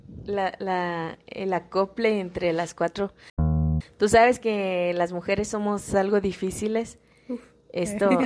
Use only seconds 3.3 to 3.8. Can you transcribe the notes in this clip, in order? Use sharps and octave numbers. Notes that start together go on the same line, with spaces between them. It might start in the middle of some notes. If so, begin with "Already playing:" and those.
D#2